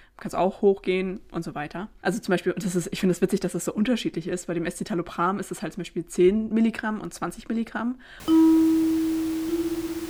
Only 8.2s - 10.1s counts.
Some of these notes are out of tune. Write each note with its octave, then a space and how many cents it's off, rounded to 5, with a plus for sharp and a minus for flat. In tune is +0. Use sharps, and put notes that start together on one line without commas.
E4 -40
E4 +45